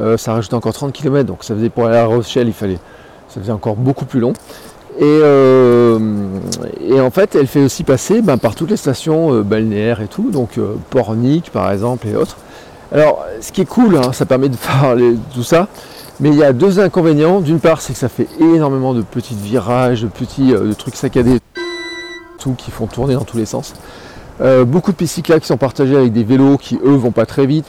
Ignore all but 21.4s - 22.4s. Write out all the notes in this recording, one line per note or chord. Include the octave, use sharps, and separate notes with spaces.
E4 F4 G6 B6